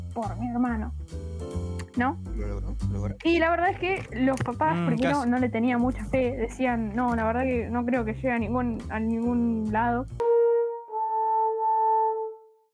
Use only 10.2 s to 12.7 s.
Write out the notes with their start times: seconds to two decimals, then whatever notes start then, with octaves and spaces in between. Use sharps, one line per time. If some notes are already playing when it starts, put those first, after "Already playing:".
Already playing: A#4
10.91 A4
11.55 A4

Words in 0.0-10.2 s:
por mi hermano. ¿No? Lo logró, lo logró. Y la verdad es que los papás Mm, primero casi. no le tenían mucha fe, decían, no, la verdad que no creo que llegue a ningún, a ningún lado.